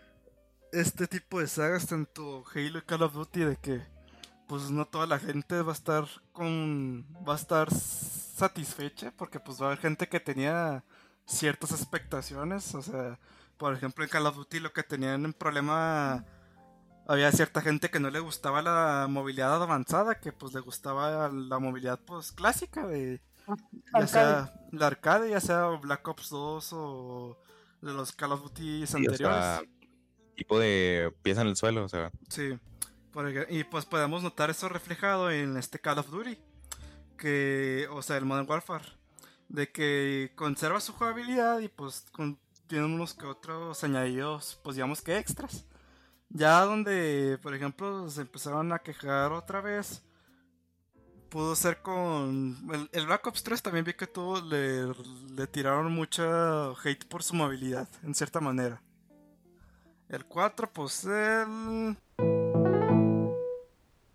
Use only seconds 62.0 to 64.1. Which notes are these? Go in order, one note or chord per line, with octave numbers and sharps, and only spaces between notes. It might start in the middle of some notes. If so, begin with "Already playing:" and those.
A2 E3 B4
A2 E3
F#4
G#4
A4
A2 E3 B4